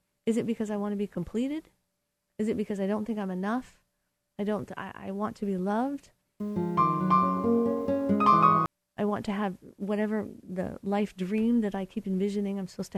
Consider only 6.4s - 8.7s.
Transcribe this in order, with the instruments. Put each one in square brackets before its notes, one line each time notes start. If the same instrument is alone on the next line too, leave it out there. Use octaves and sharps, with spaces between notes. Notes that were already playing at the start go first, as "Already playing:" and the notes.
Already playing: [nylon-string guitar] G#3
F3
[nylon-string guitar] D#3 [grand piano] C6 D6
[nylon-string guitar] F#3
[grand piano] C6 D6
[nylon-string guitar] C#4
A#3
C#4
C#4
G#3
[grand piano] D#6
C6 D6
[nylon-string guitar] E3
[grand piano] C#6 D#6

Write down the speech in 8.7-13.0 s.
I want to have whatever the life dream that I keep envisioning I'm supposed to